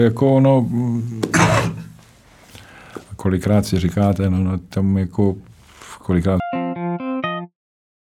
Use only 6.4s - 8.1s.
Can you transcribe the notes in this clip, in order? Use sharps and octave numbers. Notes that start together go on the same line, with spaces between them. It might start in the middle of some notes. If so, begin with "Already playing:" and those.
Already playing: F5
F3 C4
F3
C4
F3 D#5